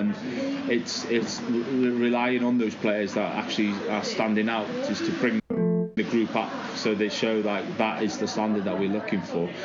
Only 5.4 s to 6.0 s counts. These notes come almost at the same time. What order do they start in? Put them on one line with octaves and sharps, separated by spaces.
A#3 A3 F3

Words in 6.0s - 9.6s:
the group up so they show that that is the standard that we're looking for.